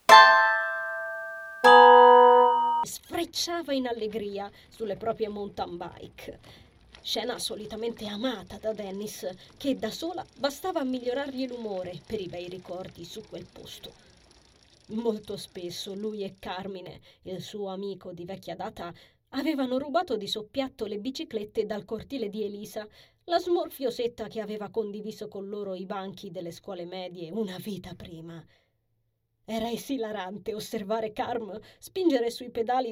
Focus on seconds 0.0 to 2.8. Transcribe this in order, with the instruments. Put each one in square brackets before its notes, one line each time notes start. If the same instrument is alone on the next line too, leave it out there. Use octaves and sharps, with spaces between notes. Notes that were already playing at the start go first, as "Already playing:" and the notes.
[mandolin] E5 A5 [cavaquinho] C6 [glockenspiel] D6 G6
[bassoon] B3 [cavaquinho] G#5 [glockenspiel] A#5 D#6 F#7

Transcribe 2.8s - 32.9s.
sfrecciava in allegria sulle proprie mountain bike. Scena solitamente amata da Dennis, che da sola bastava a migliorargli l'umore per i bei ricordi su quel posto. Molto spesso lui e Carmine, il suo amico di vecchia data, avevano rubato di soppiatto le biciclette dal cortile di Elisa, la smorfiosetta che aveva condiviso con loro i banchi delle scuole medie una vita prima. Era esilarante osservare Carm spingere sui pedali